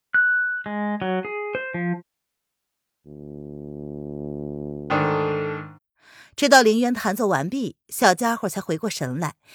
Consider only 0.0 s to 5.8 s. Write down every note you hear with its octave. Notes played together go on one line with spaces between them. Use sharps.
F#6
G#3
F#3
G#4
C5
F3
D2
G#2 D#3 D4 A4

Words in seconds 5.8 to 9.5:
直到林渊弹奏完毕，小家伙才回过神来，